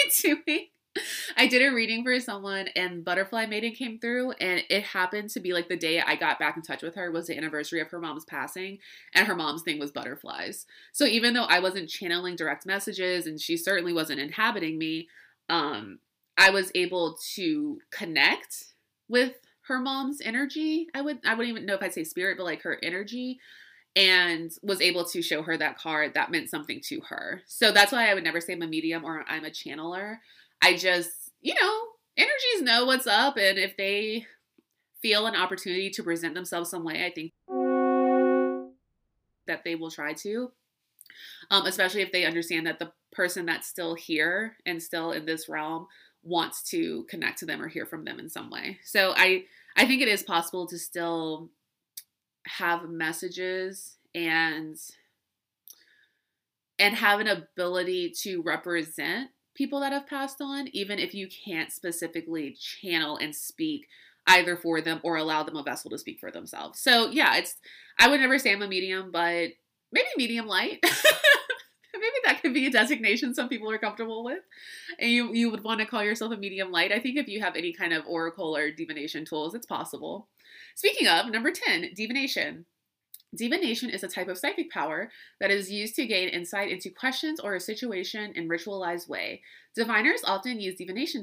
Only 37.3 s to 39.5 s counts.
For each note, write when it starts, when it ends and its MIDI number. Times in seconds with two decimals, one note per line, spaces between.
37.51 38.68 60
37.51 38.68 66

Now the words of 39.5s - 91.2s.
that they will try to. Um, especially if they understand that the person that's still here and still in this realm wants to connect to them or hear from them in some way. So I I think it is possible to still have messages and and have an ability to represent people that have passed on, even if you can't specifically channel and speak either for them or allow them a vessel to speak for themselves. So yeah, it's I would never say I'm a medium, but maybe medium light. maybe that could be a designation some people are comfortable with. And you you would want to call yourself a medium light. I think if you have any kind of oracle or divination tools, it's possible. Speaking of, number 10, divination. Divination is a type of psychic power that is used to gain insight into questions or a situation in ritualized way. Diviners often use divination